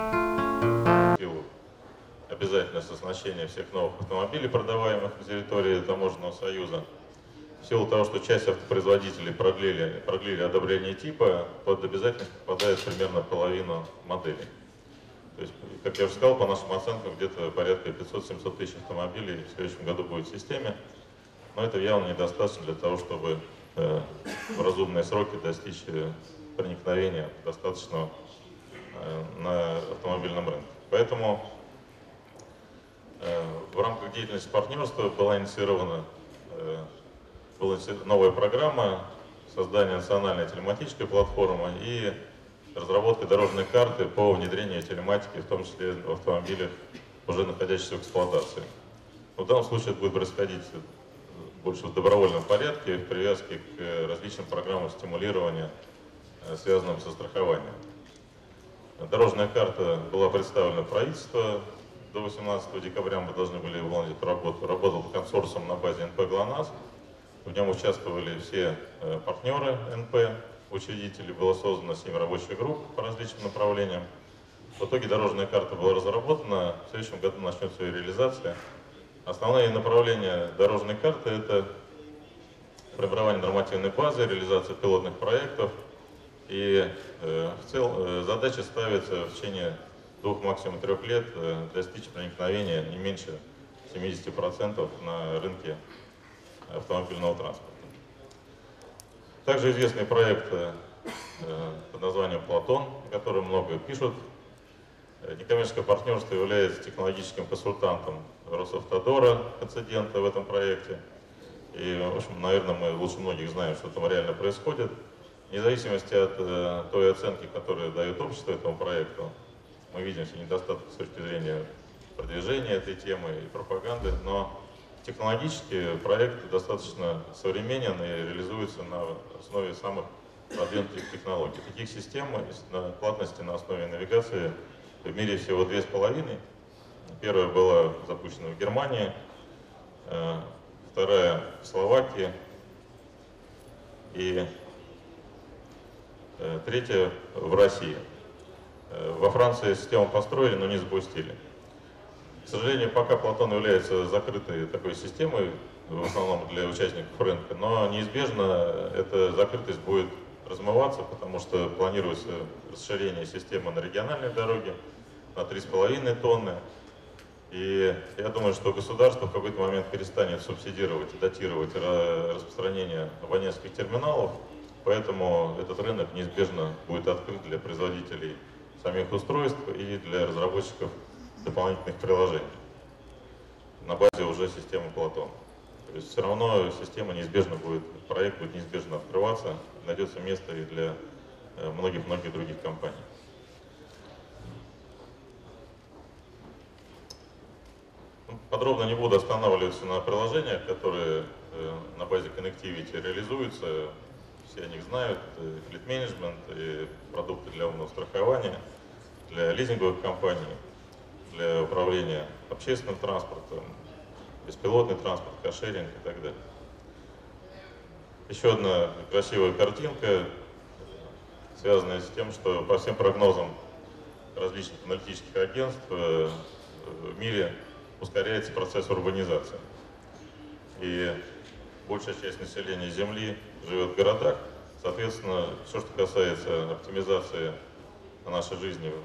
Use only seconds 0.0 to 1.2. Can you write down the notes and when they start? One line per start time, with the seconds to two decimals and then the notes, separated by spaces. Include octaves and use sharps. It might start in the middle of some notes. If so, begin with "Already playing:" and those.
Already playing: A3
0.13 F4
0.38 C#4
0.62 A#2
0.85 F3 A3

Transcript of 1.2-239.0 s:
силу обязательность оснащения всех новых автомобилей, продаваемых на территории Таможенного союза. Силу того, что часть автопроизводителей продлили, продлили одобрение типа, под обязательность попадает примерно половина моделей. То есть, как я уже сказал, по нашим оценкам, где-то порядка 500-700 тысяч автомобилей в следующем году будет в системе. Но это явно недостаточно для того, чтобы э, в разумные сроки достичь э, проникновения достаточного э, на автомобильном рынке. Поэтому э, в рамках деятельности партнерства была инициирована э, была новая программа создания национальной телематической платформы и разработка дорожной карты по внедрению телематики, в том числе в автомобилях уже находящихся в эксплуатации. В данном случае это будет происходить больше в добровольном порядке, в привязке к различным программам стимулирования, связанным со страхованием. Дорожная карта была представлена правительству. До 18 декабря мы должны были выполнить работу. Работал консорциум на базе НП «ГЛОНАСС». В нем участвовали все э, партнеры НП, учредители. Было создано 7 рабочих групп по различным направлениям. В итоге дорожная карта была разработана. В следующем году начнется ее реализация. Основные направления дорожной карты– это формирование нормативной базы, реализация пилотных проектов. И э, в целом э, задача ставится в течение двух, максимум трех лет э, достичь проникновения не меньше 70% на рынке автомобильного транспорта. Также известный проект э, под названием «Платон», о котором много пишут. Э, некоммерческое партнерство является технологическим консультантом Росавтодора, концидента в этом проекте. И, в общем, наверное, мы лучше многих знаем, что там реально происходит. Вне зависимости от э, той оценки, которую дает общество этому проекту, мы видим все недостатки с точки зрения продвижения этой темы и пропаганды, но технологически проект достаточно современен и реализуется на основе самых продвинутых технологий. Таких систем платности на основе навигации в мире всего две с половиной. Первая была запущена в Германии, э, вторая в Словакии и э, третья в России. Э, во Франции систему построили, но не запустили. К сожалению, пока Платон является закрытой такой системой, в основном для участников рынка, но неизбежно эта закрытость будет размываться, потому что планируется расширение системы на региональной дороге на 3,5 тонны. И я думаю, что государство в какой-то момент перестанет субсидировать и датировать распространение абонентских терминалов, поэтому этот рынок неизбежно будет открыт для производителей самих устройств и для разработчиков дополнительных приложений на базе уже системы Платон. То есть все равно система неизбежно будет, проект будет неизбежно открываться, найдется место и для э, многих-многих других компаний. Ну, подробно не буду останавливаться на приложениях, которые э, на базе Connectivity реализуются. Все о них знают. Fleet Management и продукты для умного страхования, для лизинговых компаний для управления общественным транспортом, беспилотный транспорт, кошеринг и так далее. Еще одна красивая картинка, связанная с тем, что по всем прогнозам различных аналитических агентств э, в мире ускоряется процесс урбанизации. И большая часть населения Земли живет в городах. Соответственно, все, что касается оптимизации нашей жизни